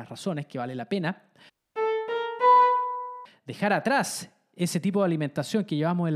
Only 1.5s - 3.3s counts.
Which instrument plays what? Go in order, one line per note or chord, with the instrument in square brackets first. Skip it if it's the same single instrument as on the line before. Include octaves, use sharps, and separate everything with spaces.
[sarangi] A4
A#4
B4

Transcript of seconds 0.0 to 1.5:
las razones que vale la pena